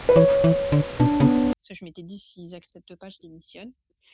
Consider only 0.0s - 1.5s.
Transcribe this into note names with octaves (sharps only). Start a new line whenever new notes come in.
B4
E3 C#5
E3
D3
B2 D4
C#3 B3